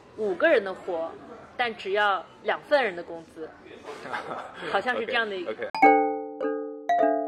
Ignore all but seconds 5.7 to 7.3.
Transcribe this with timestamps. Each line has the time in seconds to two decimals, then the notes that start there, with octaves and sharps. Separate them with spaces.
5.75 A5
5.82 D4 A4 C5 G5
6.41 D4 A4 C5
6.89 F5
6.99 D4 A4 C5 E5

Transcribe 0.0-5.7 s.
五个人的活，但只要两份人的工资。好像是这样的一个